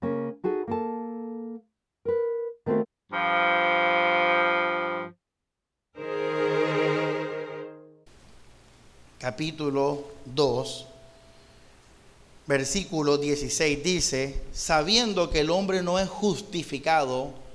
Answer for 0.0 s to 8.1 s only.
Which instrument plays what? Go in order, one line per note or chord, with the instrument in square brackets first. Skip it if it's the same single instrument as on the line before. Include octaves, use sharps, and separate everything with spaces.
[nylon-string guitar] C#3 A#3 C#4
D#4 F#4 G#4 A4
A#3 A4 A5
A#4 B4
D#3 A3 B3 C4 F#4 F5
[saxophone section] G2 F3
[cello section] D#3 G#4 A#4 C5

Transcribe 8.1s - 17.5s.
Capítulo 2, versículo 16 dice, sabiendo que el hombre no es justificado